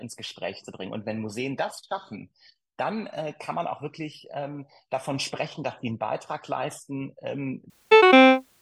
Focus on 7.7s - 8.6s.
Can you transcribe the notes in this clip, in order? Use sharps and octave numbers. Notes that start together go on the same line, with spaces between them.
A4
F#4
C4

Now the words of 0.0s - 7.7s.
ins Gespräch zu bringen. Und wenn Museen das schaffen, dann äh, kann man auch wirklich ähm, davon sprechen, dass die einen Beitrag leisten ähm,